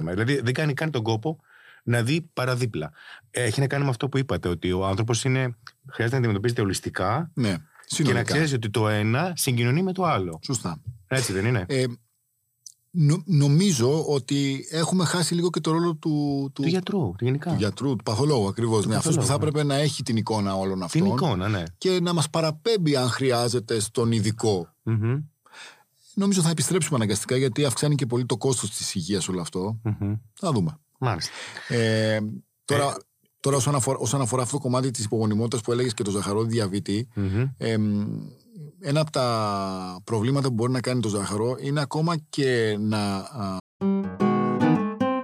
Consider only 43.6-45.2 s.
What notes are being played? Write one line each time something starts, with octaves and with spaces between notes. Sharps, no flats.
G3
F#2
B2 D#3 G#3 B3 F#4
D#3 E3 G#3 B3 D4 D#4
G#3 A3
C4